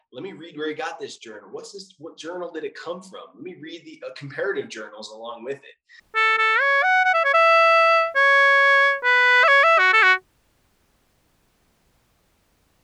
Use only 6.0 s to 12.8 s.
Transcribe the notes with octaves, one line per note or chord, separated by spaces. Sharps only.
A4
A4
C#5
F#5
F#5
E5
C#5
E5
C#5
B4
E5
C#5
E5
F#4
A4
F#4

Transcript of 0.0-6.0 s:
Let me read where he got this journal. What's this? What journal did it come from? Let me read the uh, comparative journals along with it.